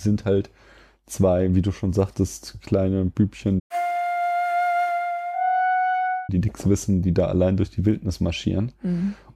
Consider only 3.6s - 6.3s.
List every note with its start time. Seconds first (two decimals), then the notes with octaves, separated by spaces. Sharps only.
3.72 F5
5.33 F#5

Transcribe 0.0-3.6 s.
sind halt zwei, wie du schon sagtest, kleine Bübchen,